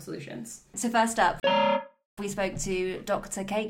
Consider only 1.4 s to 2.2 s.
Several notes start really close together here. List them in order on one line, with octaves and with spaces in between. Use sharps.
C#5 A#5 D5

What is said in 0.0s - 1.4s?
solutions. So, first up,